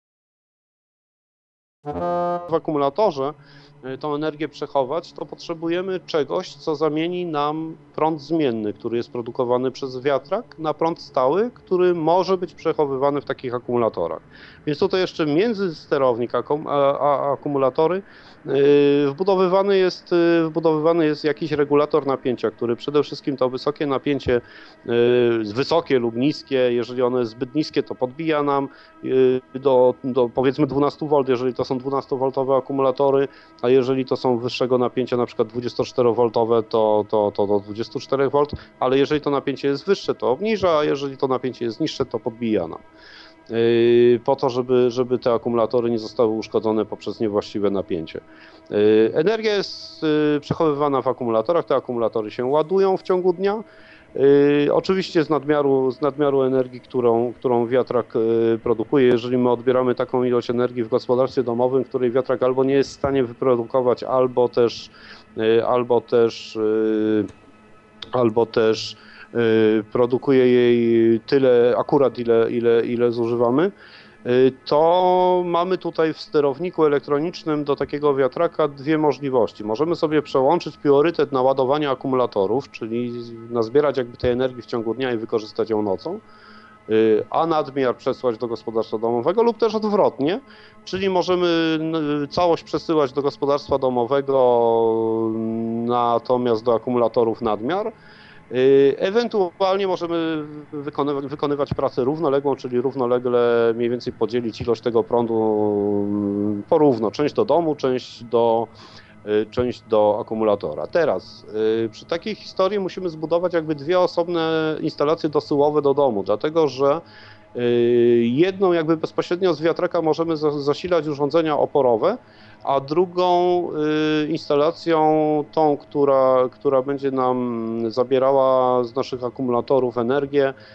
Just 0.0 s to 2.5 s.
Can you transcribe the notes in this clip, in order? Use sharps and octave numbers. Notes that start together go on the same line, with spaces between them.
D3
F2
F3